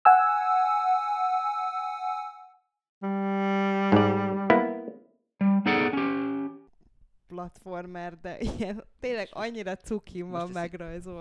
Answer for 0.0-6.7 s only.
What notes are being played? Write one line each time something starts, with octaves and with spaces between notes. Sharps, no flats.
F#5 G#5 E6
G3
G#2 D5
A#3 B3 E4
G3
B3 D#4 G#4 A4 D5 F#5
C#4 G4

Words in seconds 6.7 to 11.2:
platformer, de ilyen tényleg annyira cukim van megrajzolva.